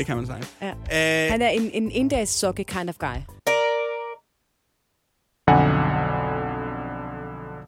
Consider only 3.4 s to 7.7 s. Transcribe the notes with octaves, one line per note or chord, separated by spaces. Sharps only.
A#4 D5
B1 F2 D3 F#5 G#5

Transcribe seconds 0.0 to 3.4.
Det kan man sige. Ja. Øh, Han er en, en endags sokke kind of guy.